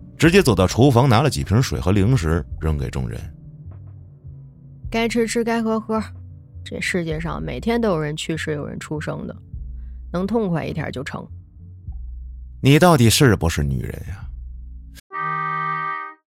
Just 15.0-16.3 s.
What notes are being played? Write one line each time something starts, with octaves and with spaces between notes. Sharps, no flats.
D#3 D#4 G4